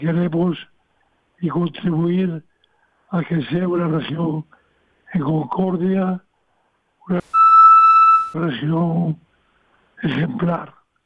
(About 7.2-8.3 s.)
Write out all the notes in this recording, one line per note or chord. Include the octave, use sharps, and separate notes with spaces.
E6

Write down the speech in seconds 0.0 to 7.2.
queremos y contribuir a que sea una región en concordia, una